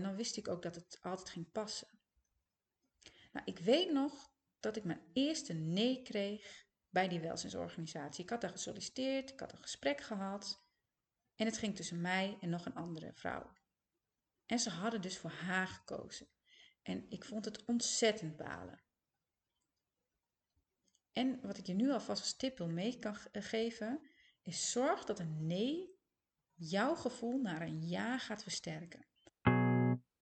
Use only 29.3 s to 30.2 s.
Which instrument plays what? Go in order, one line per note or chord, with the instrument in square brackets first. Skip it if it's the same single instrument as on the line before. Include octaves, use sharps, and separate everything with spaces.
[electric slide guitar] B2 F#3 G#4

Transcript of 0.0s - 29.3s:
En dan wist ik ook dat het altijd ging passen. Nou, ik weet nog dat ik mijn eerste nee kreeg bij die welzijnsorganisatie. Ik had daar gesolliciteerd, ik had een gesprek gehad. En het ging tussen mij en nog een andere vrouw. En ze hadden dus voor haar gekozen. En ik vond het ontzettend balen. En wat ik je nu alvast als tip wil mee eh, geven, is zorg dat een nee jouw gevoel naar een ja gaat versterken.